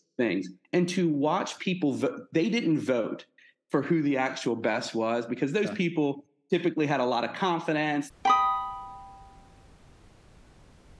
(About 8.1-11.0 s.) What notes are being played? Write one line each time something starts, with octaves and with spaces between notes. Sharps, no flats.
G5 B5 D#6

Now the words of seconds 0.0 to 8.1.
things. And to watch people, vo- they didn't vote for who the actual best was because those people typically had a lot of confidence.